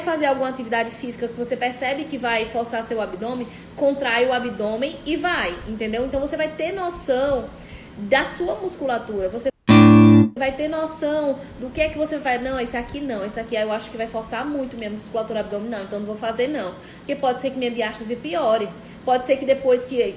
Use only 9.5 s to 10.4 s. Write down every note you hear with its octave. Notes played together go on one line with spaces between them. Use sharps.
A2 D4